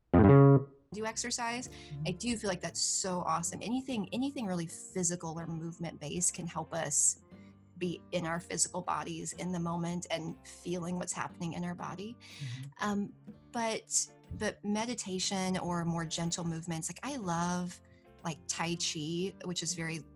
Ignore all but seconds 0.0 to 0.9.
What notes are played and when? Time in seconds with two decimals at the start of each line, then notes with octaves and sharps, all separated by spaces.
0.14 F2
0.19 A2
0.24 G2
0.29 C#3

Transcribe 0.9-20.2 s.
do exercise, I do feel like that's so awesome. Anything anything really physical or movement based can help us be in our physical bodies in the moment and feeling what's happening in our body Mhm. um, but but meditation or more gentle movements like i love like tai chi which is very